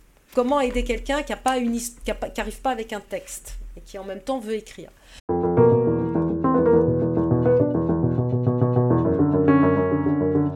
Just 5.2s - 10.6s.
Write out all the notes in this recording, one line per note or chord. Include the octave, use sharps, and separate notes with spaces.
F2
F2
B2 A#3
B2
E2
E2
E2
E2
E2 C4
E2 B3
A#3
E2 B3
B2
E2
E2
B2
B2 B3
B2 D4
E2
E2
B2
B2
B2
B2
B2
B2
E2
F#2
D3
F#2
D3 C#4
F#2
F#2
D3
D3
F#2
D3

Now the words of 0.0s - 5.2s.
comment aider quelqu'un qui n'arrive pas avec un texte et qui en même temps veut écrire?